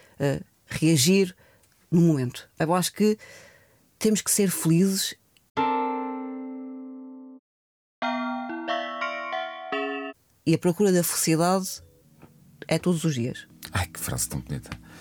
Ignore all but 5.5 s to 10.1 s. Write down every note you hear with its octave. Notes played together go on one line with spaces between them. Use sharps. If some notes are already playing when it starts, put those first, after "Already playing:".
C4 D4 A4 A#4
B3 F5 G5 A#5 F6
E4
D5 E5 F5 C#6 E6 B6
C6 C#6 F6 A#6 C#7 D7
E5 F#5
C#4 G#4 E5 A6 E7 F7